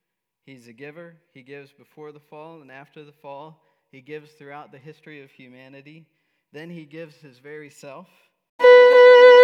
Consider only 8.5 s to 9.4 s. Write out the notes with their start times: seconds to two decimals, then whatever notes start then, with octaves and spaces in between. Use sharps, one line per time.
8.61 B4
8.95 B4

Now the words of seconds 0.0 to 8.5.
He's a giver. He gives before the fall and after the fall. He gives throughout the history of humanity. Then He gives His very self.